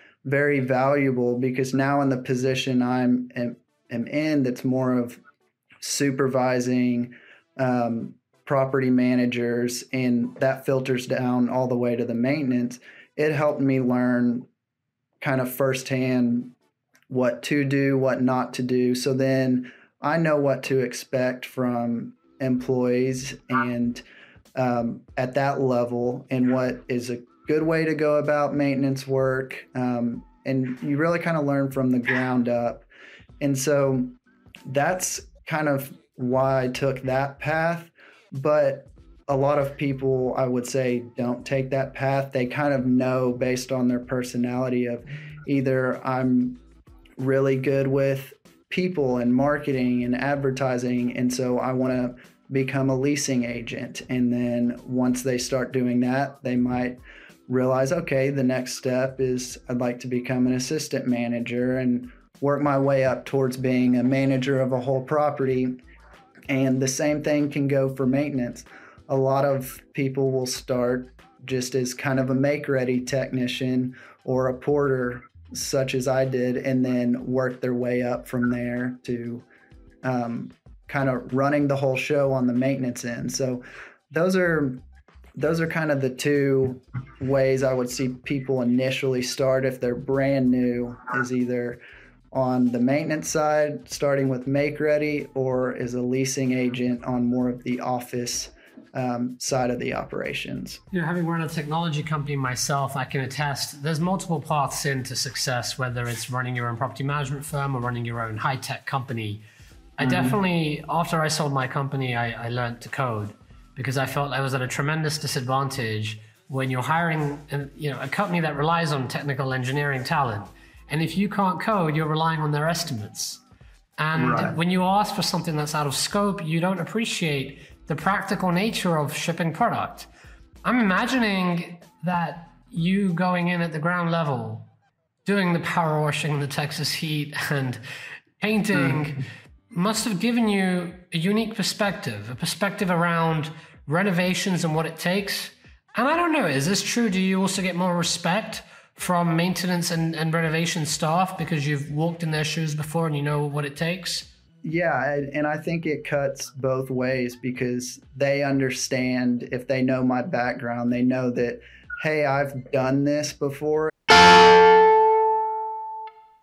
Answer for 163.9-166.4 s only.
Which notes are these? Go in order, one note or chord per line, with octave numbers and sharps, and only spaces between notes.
A4 F5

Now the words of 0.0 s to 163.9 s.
very valuable because now in the position I'm am, am in, that's more of supervising um, property managers, and that filters down all the way to the maintenance. It helped me learn kind of firsthand what to do, what not to do. So then I know what to expect from employees and um, at that level and what is a good way to go about maintenance work. Um, and you really kind of learn from the ground up. And so that's kind of why I took that path. But a lot of people, I would say, don't take that path. They kind of know based on their personality of either I'm really good with people and marketing and advertising. And so I want to become a leasing agent. And then once they start doing that, they might realize, okay, the next step is I'd like to become an assistant manager and work my way up towards being a manager of a whole property. And the same thing can go for maintenance. A lot of people will start just as kind of a make ready technician or a porter such as I did, and then work their way up from there to um, kind of running the whole show on the maintenance end. So those are those are kind of the two ways I would see people initially start if they're brand new is either on the maintenance side starting with make ready or as a leasing agent on more of the office um, side of the operations. You know, having run a technology company myself, I can attest there's multiple paths into success, whether it's running your own property management firm or running your own high tech company. I mm-hmm. definitely, after I sold my company, I, I learned to code because I felt I was at a tremendous disadvantage when you're hiring you know, a company that relies on technical engineering talent. And if you can't code, you're relying on their estimates. And right. when you ask for something that's out of scope, you don't appreciate the practical nature of shipping product. I'm imagining that you going in at the ground level, doing the power washing, the Texas heat, and painting mm. must have given you a unique perspective, a perspective around renovations and what it takes. And I don't know, is this true? Do you also get more respect from maintenance and, and renovation staff because you've walked in their shoes before and you know what it takes? Yeah, and I think it cuts both ways because they understand if they know my background, they know that, hey, I've done this before.